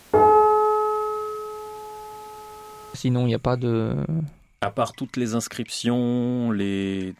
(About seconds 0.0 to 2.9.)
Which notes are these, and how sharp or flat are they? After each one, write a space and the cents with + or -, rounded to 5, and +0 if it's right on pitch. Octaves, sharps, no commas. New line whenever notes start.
G#4 +45